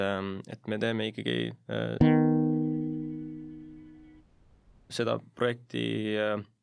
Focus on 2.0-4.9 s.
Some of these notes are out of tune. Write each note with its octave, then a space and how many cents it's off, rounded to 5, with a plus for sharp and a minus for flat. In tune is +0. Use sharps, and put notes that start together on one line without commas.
D#3 -5 B3 +0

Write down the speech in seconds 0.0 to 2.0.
ähm, et me teeme ikkagi äh,